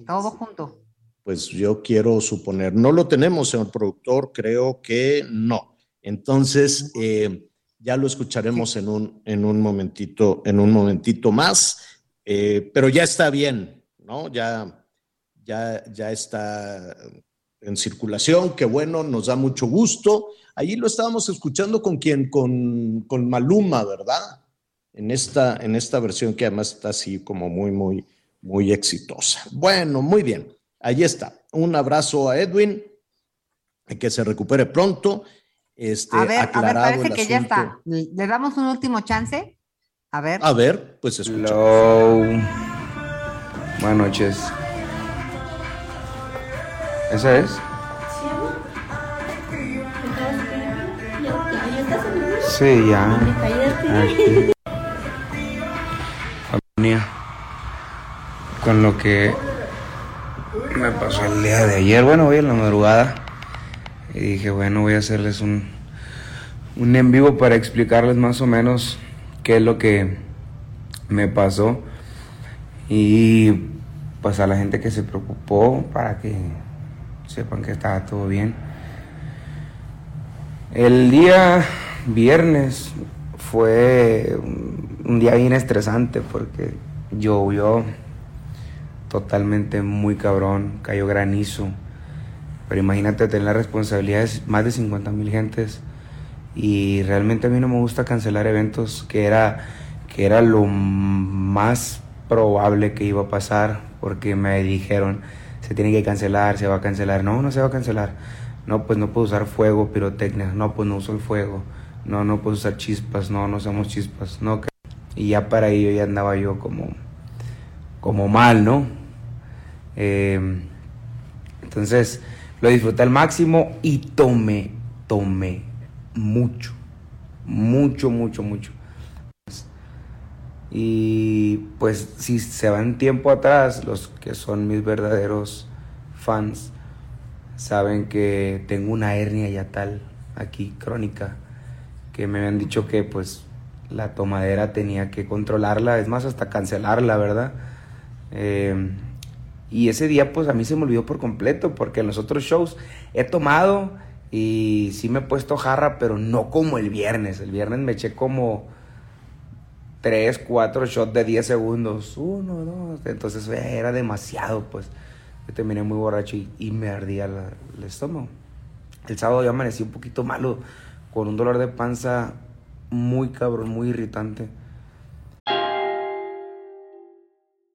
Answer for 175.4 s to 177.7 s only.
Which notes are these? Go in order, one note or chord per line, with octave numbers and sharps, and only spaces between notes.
F4 G4 C5 D#5 F5 G#5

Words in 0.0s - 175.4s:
Todo junto. Pues yo quiero suponer, no lo tenemos, señor productor, creo que no. Entonces, eh, ya lo escucharemos en, un, en un momentito, en un momentito más, eh, pero ya está bien, ¿no? Ya, ya, ya está en circulación, que bueno, nos da mucho gusto. Allí lo estábamos escuchando con quien, con, con Maluma, ¿verdad? En esta, en esta versión que además está así como muy, muy, muy exitosa. Bueno, muy bien. Ahí está. Un abrazo a Edwin, que se recupere pronto. Este, a ver, a ver, parece que ya está. ¿Le damos un último chance? A ver. A ver, pues escuchamos. Buenas noches. ¿Esa es? Sí, ya. Con lo que me pasó el día de ayer, bueno, hoy en la madrugada. Y dije, bueno, voy a hacerles un, un en vivo para explicarles más o menos qué es lo que me pasó. Y pues a la gente que se preocupó para que sepan que estaba todo bien. El día viernes fue un día bien estresante porque llovió totalmente muy cabrón, cayó granizo. Pero imagínate tener la responsabilidad de más de 50 mil gentes y realmente a mí no me gusta cancelar eventos que era, que era lo más probable que iba a pasar porque me dijeron se tiene que cancelar, se va a cancelar. No, no se va a cancelar. No, pues no puedo usar fuego, pirotecnia. No, pues no uso el fuego. No, no puedo usar chispas. No, no usamos chispas. No, y ya para ello ya andaba yo como, como mal, ¿no? Eh, entonces lo disfruté al máximo y tomé, tomé mucho, mucho, mucho, mucho. Y pues si se van tiempo atrás, los que son mis verdaderos fans saben que tengo una hernia ya tal aquí crónica que me habían dicho que pues la tomadera tenía que controlarla, es más hasta cancelarla, ¿verdad? Eh, y ese día pues a mí se me olvidó por completo porque en los otros shows he tomado y sí me he puesto jarra, pero no como el viernes. El viernes me eché como 3, 4 shots de 10 segundos. Uno, dos. Entonces era demasiado, pues. Yo terminé muy borracho y, me ardía el estómago. El sábado yo amanecí un poquito malo, con un dolor de panza muy cabrón, muy irritante.